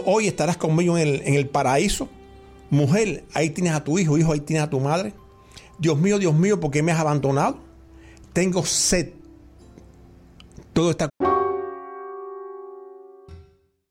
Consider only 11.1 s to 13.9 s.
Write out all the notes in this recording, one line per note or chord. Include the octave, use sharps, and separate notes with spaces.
C#4 F#4 G4 F5 C#6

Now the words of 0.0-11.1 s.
hoy estarás conmigo en el, en el paraíso. Mujer, ahí tienes a tu hijo, hijo, ahí tienes a tu madre. Dios mío, Dios mío, ¿por qué me has abandonado? Tengo sed. Todo está